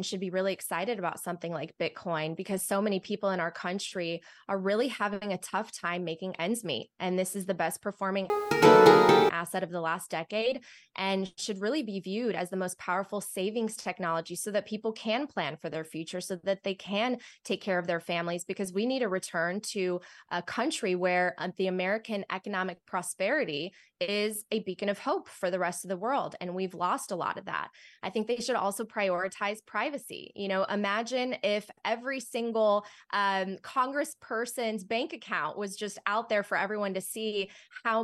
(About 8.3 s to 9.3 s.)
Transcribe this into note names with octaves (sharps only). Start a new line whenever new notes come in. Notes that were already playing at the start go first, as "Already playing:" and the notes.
Already playing: G#4
A#4
F#3 A#3 D#4 A4 B4
G#4 A#4
G4 A4